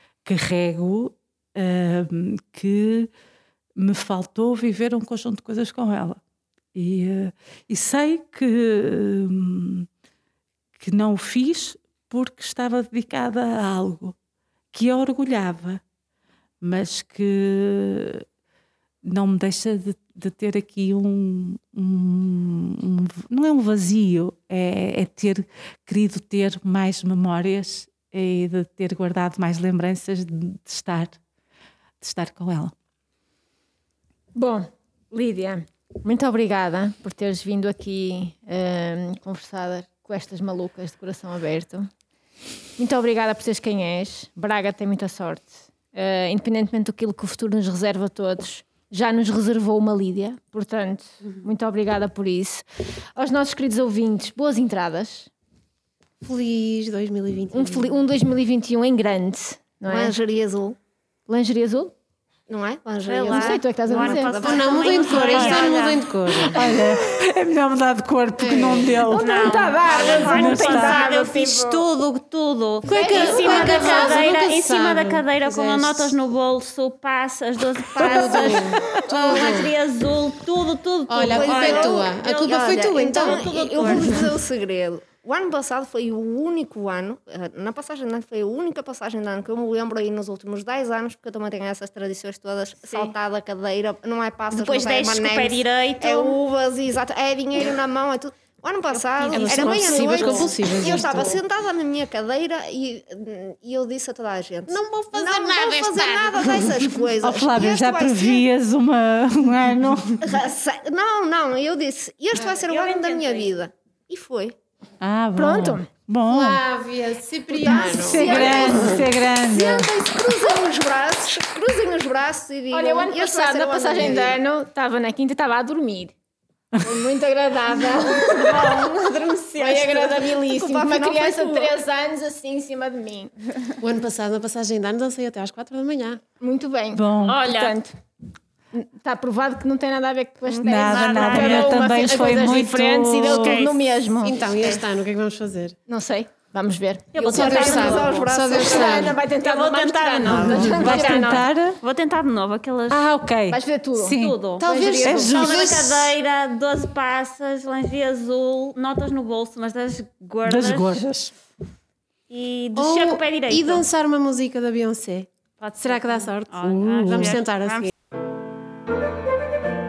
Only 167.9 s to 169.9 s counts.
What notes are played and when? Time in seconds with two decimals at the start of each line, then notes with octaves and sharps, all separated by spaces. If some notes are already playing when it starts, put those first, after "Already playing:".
168.12 C3 E3 A3
168.86 E2 E3 A3 D4 A#4
168.99 D5
169.25 C5
169.38 D5
169.50 D5
169.62 F3 A#3 D5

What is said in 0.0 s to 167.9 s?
carrego um, que me faltou viver um conjunto de coisas com ela. E, uh, e sei que, um, que não o fiz porque estava dedicada a algo que a orgulhava, mas que não me deixa de, de ter aqui um, um, um, Não é um vazio, é, é, ter querido ter mais memórias e de ter guardado mais lembranças de, de estar, de estar com ela. Bom, Lídia, muito obrigada por teres vindo aqui um, conversar com estas malucas de coração aberto. Muito obrigada por seres quem és. Braga tem muita sorte. Uh, independentemente do que o futuro nos reserva a todos, já nos reservou uma Lídia, portanto, muito obrigada por isso. Aos nossos queridos ouvintes, boas entradas. Feliz 2021. Um, um 2021 em grande, não é? Lingerie azul. Lingerie azul? Não é? Lá. Não sei, tu é que estás a dizer. não, também mudem de cor. foi, Este ano mudem de cor. Olha, é melhor mudar de cor porque não deu. Não está a dar, não tem eu fiz tipo- tudo, tudo. que- em cima é da cadeira, em cima da cadeira com Fizeste. notas no bolso, passas, 12 passas, letria azul, tudo, tudo, tudo. Olha, a culpa é tua. A culpa foi tua, então. tudo eu cor. vou-vos dizer o segredo. O ano passado foi o único ano, eh, na passagem de ano foi a única passagem de ano que eu me lembro aí nos últimos 10 anos, porque eu também tenho essas tradições todas, saltar da cadeira, não é passas, Depois não é pé manetes, direito. É uvas, exato, é dinheiro na mão, é tudo. O ano passado, Elas era obsessivas meia-noite, compulsivas, e eu estava sentada na minha cadeira e, e eu disse a toda a gente: Não vou fazer não nada vou este fazer ano." nada dessas coisas. Ó Flávia, já vai ser- previas uma, um ano. Não, não, eu disse: Este vai ser o eu ano da minha vida. E foi. Ah, bom. Pronto. Bom. Flávia, Cipriano. Ser grande, ser grande. Sentem-se, cruzem os braços, cruzem os braços e digam. Olha, o ano "Este vai passado, na passagem de minha vida." ano, estava na quinta e estava a dormir. Foi muito agradável. Bom, adormeceste. Foi agradabilíssimo. Culpa Uma criança de tua. 3 anos assim em cima de mim. O ano passado, na passagem de ano, dancei até às 4 da manhã. Muito bem. Bom. Olha, Portanto, está provado que não tem nada a ver com as três. Nada, nada. Cada uma também fez foi coisas muito- diferentes e deu tudo no mesmo. Então, e este ano, o que é que vamos fazer? Não sei. Vamos ver. eu vou Só tentar Deus sabe. os braços. Só Deus sabe. vai tentar vou tentar tirar notas. tentar? Vou tentar de novo aquelas. Ah, ok. Vais fazer tudo. Sim. Tudo. Talvez É justo. cadeira, 12 passas, lingerie azul, notas no bolso, mas das gordas. Das gordas. E descer com o pé direito. e dançar uma música da Beyoncé. Pode Será ser. que dá sorte? Olha, vamos Vamos ver. tentar a Vamos